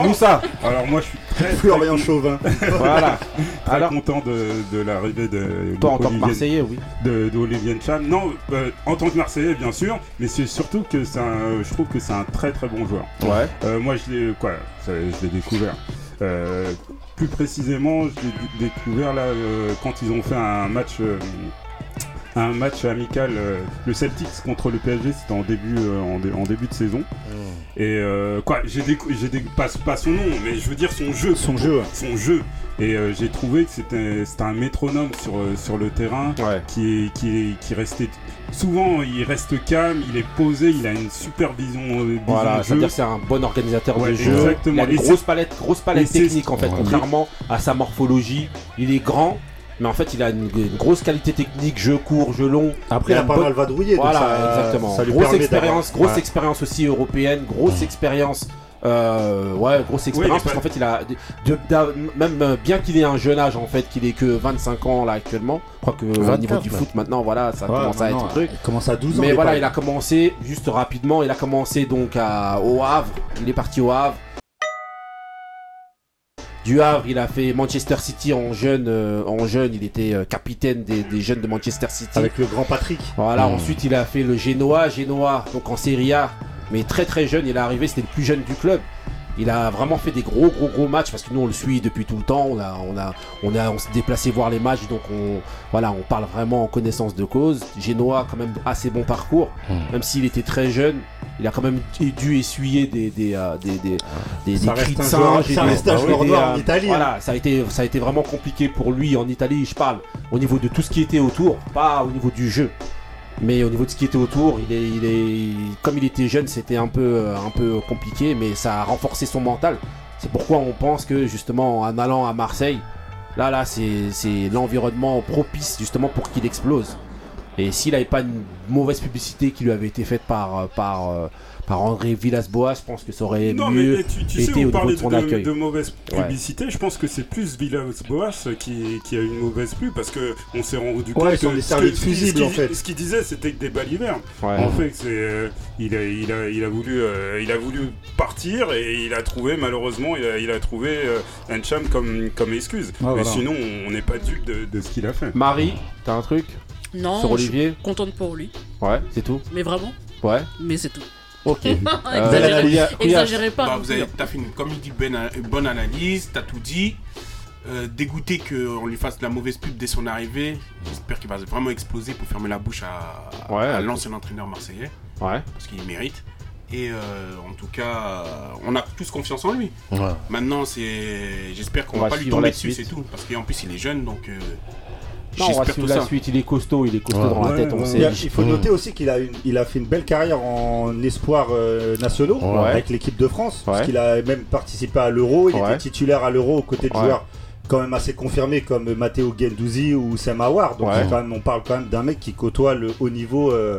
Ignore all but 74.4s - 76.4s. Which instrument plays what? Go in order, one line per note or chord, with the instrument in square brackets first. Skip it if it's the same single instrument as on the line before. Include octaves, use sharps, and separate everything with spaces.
[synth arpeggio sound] D#5 [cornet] F#5 [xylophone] D#6 B6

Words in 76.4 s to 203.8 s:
Du Havre, il a fait Manchester City en jeune. euh, en jeune, il était euh, capitaine des, des jeunes de Manchester City. Avec le grand Patrick. Voilà. Hmm. Ensuite, il a fait le Genoa, Genoa, donc en Serie A. Mais très très jeune, il est arrivé. C'était le plus jeune du club. Il a vraiment fait des gros gros gros matchs parce que nous on le suit depuis tout le temps. On a on a on a on s'est déplacé voir les matchs donc on voilà on parle vraiment en connaissance de cause. Genoa quand même assez bon parcours même s'il était très jeune. Il a quand même dû essuyer des des euh, des des, des, cris de un singe ça reste un joueur noir euh, en Italie, Voilà, ça a été ça a été vraiment compliqué pour lui en Italie. Je parle au niveau de tout ce qui était autour, pas au niveau du jeu. Mais au niveau de ce qui était autour, il est, il est, comme il était jeune, c'était un peu, euh, un peu compliqué, mais ça a renforcé son mental. C'est pourquoi on pense que justement en allant à Marseille, là, là, c'est, l'environnement propice justement pour qu'il explose. Et s'il n'avait pas une mauvaise publicité qui lui avait été faite par, euh, par, euh, par André Villas-Boas, je pense que ça aurait Non, mieux mais tu, tu sais, été on au niveau parlait de son de, accueil. de mauvaise Ouais. publicité. Je pense que c'est plus Villas-Boas qui, qui a une mauvaise pub parce que on s'est rendu Ouais, compte sont que des que- ce qu'il- fusibles, ce en qu'il- fait. Ce qu'il disait, c'était que des balivernes. Ouais. En fait, c'est euh, il a il a il a voulu euh, il a voulu partir et il a trouvé malheureusement il a, il a trouvé euh, Encham comme comme excuse. Mais voilà. sinon, on n'est pas dupe de, de ce qu'il a fait. Marie, t'as un truc Non, sur je Olivier? suis contente pour lui. Ouais, c'est tout. Mais vraiment, Ouais, mais c'est tout. Ok. Exagérez- Kouya- Exagérez pas. Bah, vous avez, t'as fait une, comme il dit, ben, une bonne analyse, t'as tout dit. Euh, dégoûté qu'on lui fasse de la mauvaise pub dès son arrivée. J'espère qu'il va vraiment exploser pour fermer la bouche à, Ouais, à l'ancien entraîneur marseillais, Ouais. parce qu'il mérite. Et euh, en tout cas, on a tous confiance en lui. Ouais. Maintenant, c'est, j'espère qu'on On va, va pas lui tomber dessus, suite. c'est tout. Parce qu'en plus, il est jeune, donc euh, Non, on va suivre tout la ça. suite. Il est costaud, il est costaud Ouais. dans la Ouais, tête, on ouais, sait. Il, faut noter aussi qu'il a, une- il a fait une belle carrière en espoirs euh, nationaux Ouais. avec l'équipe de France. Ouais. Parce qu'il a même participé à l'Euro. Il Ouais. était titulaire à l'Euro aux côtés de Ouais. joueurs quand même assez confirmés comme Matteo Gendouzi ou Sam Awar. Donc Ouais. c'est quand même, on parle quand même d'un mec qui côtoie le haut niveau euh,